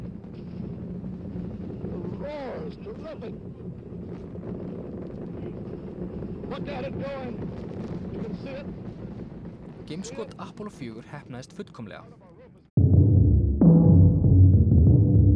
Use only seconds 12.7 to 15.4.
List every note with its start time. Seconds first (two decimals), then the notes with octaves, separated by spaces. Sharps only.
12.77 F2
12.93 G2
13.17 C#2
13.61 E3
13.85 F#2
14.00 G#1
14.24 F#2
14.53 D2
14.71 E2
14.87 G2
15.15 C#2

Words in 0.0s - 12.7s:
The roar is terrific. Look at it going. You can see it. Gameskot Apollo 4 hefnaðist fullkomlega.